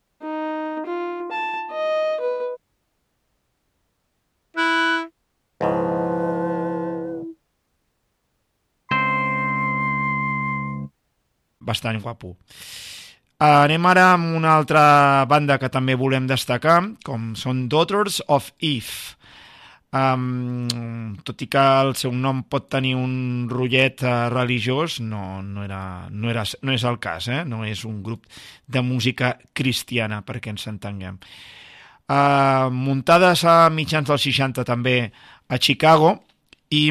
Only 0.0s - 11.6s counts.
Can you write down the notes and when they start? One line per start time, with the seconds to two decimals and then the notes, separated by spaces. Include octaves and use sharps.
0.22 D#4
0.86 F4
1.31 A5
1.71 D#5
2.20 B4
4.57 E4 F#6
5.61 C#2 G#2 B2 F3 E4 B4
8.91 C#2 C4 C5 C6